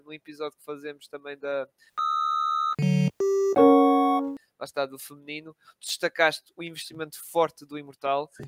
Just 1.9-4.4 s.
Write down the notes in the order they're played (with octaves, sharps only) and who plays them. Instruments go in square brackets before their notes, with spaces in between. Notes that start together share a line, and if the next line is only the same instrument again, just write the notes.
[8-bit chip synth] D#6 E6
D3 F#3
G4
[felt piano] C#4 A#4 [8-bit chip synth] F#5 C#6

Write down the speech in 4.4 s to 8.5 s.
lá está, do feminino, destacaste o investimento forte do Imortal Sim.